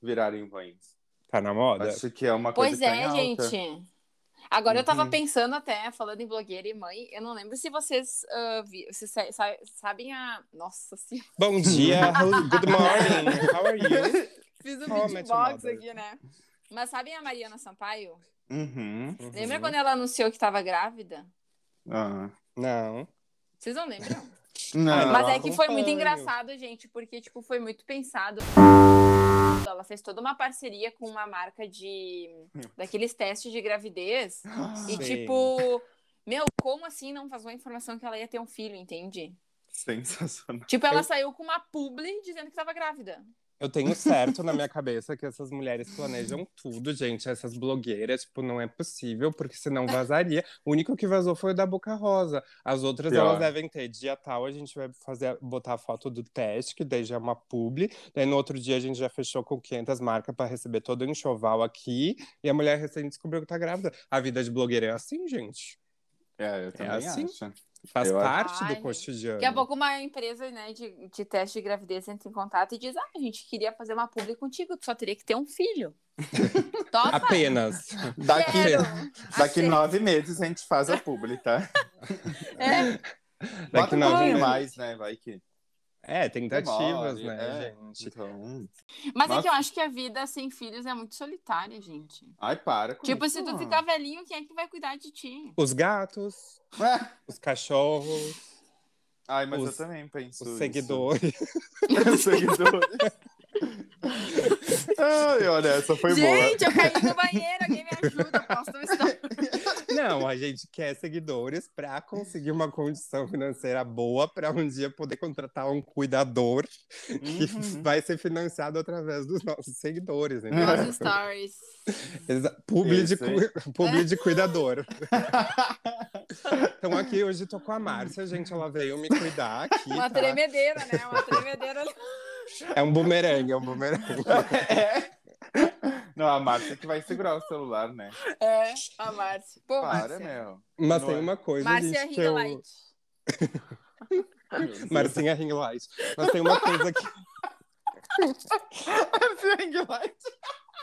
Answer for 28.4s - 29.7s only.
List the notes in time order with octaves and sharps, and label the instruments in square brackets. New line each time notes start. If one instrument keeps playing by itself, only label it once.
[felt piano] G2